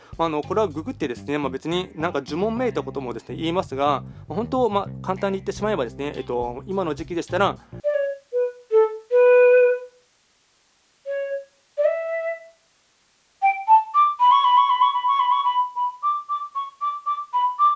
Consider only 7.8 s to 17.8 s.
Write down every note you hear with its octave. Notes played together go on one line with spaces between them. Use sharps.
D5
C#5
B4
A4
B4
C#5
D5
E5
G5
A5
D6
B5
C#6
B5
C#6
B5
C#6
B5
C#6
B5
C#6
B5
B5
D6
D6
C#6
D6
D6
B5
D6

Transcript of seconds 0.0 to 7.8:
あ、のこれはググってですね、まあ、別になんか呪文めいたこともですね言いますが、本当、まあ、簡単に言ってしまえばですね、えっと、今の時期でしたら